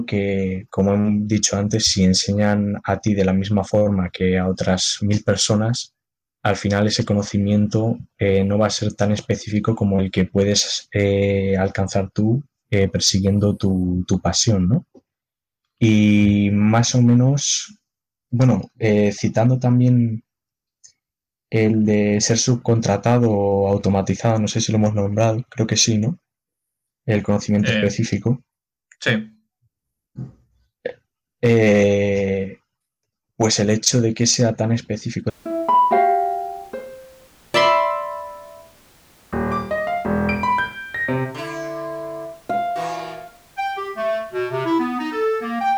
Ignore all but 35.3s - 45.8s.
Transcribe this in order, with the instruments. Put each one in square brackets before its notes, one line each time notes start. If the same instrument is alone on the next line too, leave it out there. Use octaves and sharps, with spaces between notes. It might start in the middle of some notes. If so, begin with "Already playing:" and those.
[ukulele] E4
B5
F#4 G4 C5 F5
C5
[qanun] D5 E5 B5 C6
[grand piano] D#1
D6
D#5
F5
E1
D7
B5
G6
A#6
C3
[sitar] D3 E4
[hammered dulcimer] F5
[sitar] A#2 E3 F#4
[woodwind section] G5
G4
A3
B2
C3
E4
B3
D#4
A4
A#3
G5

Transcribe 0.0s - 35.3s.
que, como he dicho antes, si enseñan a ti de la misma forma que a otras mil personas, al final ese conocimiento eh, no va a ser tan específico como el que puedes eh, alcanzar tú persiguiendo tu, tu pasión, ¿no? Y más o menos, bueno, eh, citando también el de ser subcontratado o automatizado, no sé si lo hemos nombrado, creo que sí, ¿no? El conocimiento eh, específico. Sí. Pues el hecho de que sea tan específico,